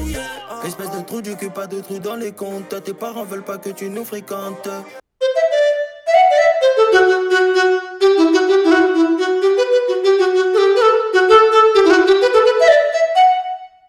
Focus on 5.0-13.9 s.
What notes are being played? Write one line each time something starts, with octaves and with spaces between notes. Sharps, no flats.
C5
E5
D5
E5
F#5
D5
E5
C5
A4
F#4
F#4
F#4
F#4
G4
E4
F#4
G4
E4
F#4
E4
F#4
G4
B4
B4
F#4
G4
F#4
F#4
A4
G4
B4
A4
F#4
A4
A4
G4
E4
F#4
G4
B4
A4
B4
E5
D5
E5
F#5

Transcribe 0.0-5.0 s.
Espèce de trou du cul, pas de trou dans les comptes. Tes parents veulent pas que tu nous fréquentes